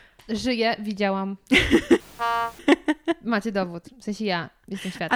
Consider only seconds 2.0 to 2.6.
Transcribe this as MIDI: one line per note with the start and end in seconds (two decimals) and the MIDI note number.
2.20 2.45 58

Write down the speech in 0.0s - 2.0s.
Żyję, widziałam.